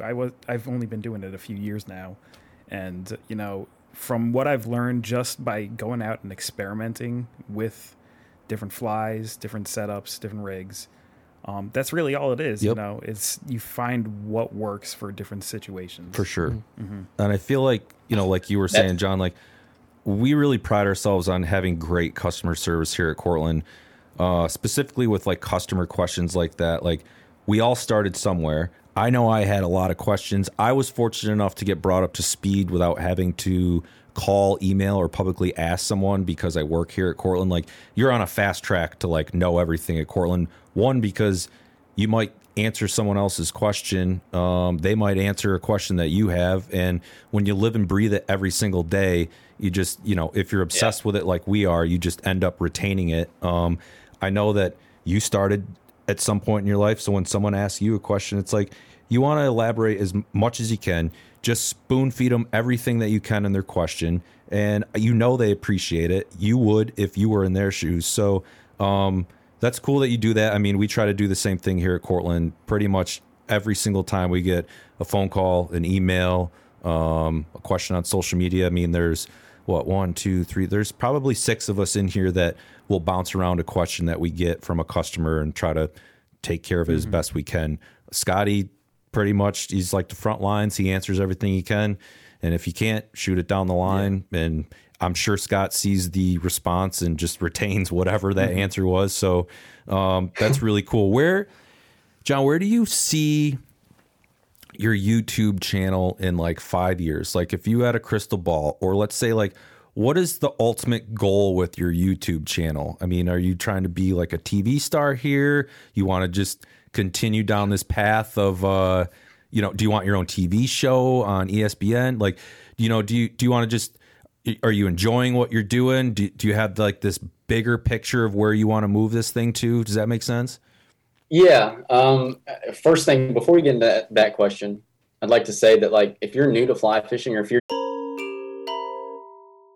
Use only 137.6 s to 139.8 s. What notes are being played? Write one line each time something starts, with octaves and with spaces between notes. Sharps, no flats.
C#4 A#4 C5 A#5 B5
G4 D7 F7
E5 A#5 B5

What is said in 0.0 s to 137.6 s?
I was I've only been doing it a few years now, and you know from what I've learned just by going out and experimenting with different flies, different setups, different rigs. Um, that's really all it is. Yep. You know, it's you find what works for different situations. for sure. And I feel like you know, like you were saying, Jon, like we really pride ourselves on having great customer service here at Cortland, uh, specifically with like customer questions like that. Like we all started somewhere. I know I had a lot of questions. I was fortunate enough to get brought up to speed without having to call, email, or publicly ask someone because I work here at Cortland. Like you're on a fast track to like know everything at Cortland. One because you might answer someone else's question. Um, they might answer a question that you have, and when you live and breathe it every single day, you just you know if you're obsessed with it like we are, you just end up retaining it. Um, I know that you started at some point in your life, so when someone asks you a question, it's like you want to elaborate as much as you can. Just spoon feed them everything that you can in their question, and you know they appreciate it. You would if you were in their shoes. So. Um, that's cool that you do that. I mean, we try to do the same thing here at Cortland pretty much every single time we get a phone call, an email, um, a question on social media. I mean, there's what one, two, three. There's probably six of us in here that will bounce around a question that we get from a customer and try to take care of it as best we can. Scotty, pretty much, he's like the front lines. He answers everything he can, and if you can't, shoot it down the line. And I'm sure Scott sees the response and just retains whatever that answer was. So um, that's really cool. Where, Jon, where do you see your YouTube channel in like five years? Like if you had a crystal ball, or let's say like, what is the ultimate goal with your YouTube channel? I mean, are you trying to be like a TV star here? You want to just continue down this path of, uh, you know, do you want your own TV show on ESPN? Like, you know, do you do you want to just are you enjoying what you're doing? Do, do you have like this bigger picture of where you want to move this thing to? Does that make sense? Yeah. Um, first thing, before we get into that, that question, I'd like to say that like if you're new to fly fishing, or if you're